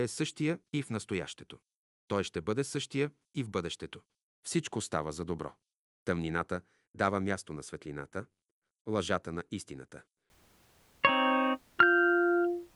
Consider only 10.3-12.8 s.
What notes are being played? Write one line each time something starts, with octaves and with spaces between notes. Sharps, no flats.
C4 D#4 C#5
F4 F6 G6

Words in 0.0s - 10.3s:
е същия и в настоящето. Той ще бъде същия и в бъдещето. Всичко става за добро. Тъмнината дава място на светлината, лъжата на истината,